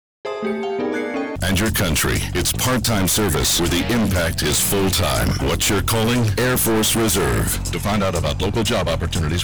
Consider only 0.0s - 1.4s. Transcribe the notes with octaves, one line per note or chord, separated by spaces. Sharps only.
G#4 C5 E5 A5 D#6
A3 G4 C#7
F5 G5
B3 D#4 G#4 A#4 D5
D5 A5 F#6 G#6 C7 C#7
C#4 A4 D#5 G5